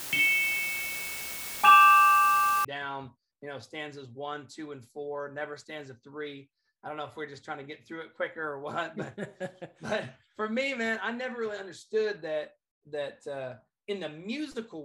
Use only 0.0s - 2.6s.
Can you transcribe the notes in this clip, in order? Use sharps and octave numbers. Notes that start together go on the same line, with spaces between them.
C#7 E7 G7
G#5 D6 G6 E7 F7